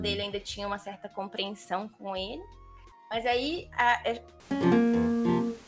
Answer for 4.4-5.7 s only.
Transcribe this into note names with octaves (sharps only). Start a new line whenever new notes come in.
C#4
C3 F3
A#3
E2
C3 F3